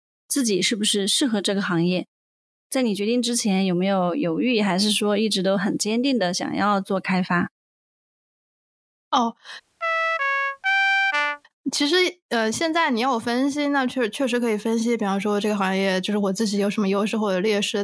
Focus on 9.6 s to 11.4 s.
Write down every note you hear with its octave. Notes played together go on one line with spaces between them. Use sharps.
E5
C#5
G5
D4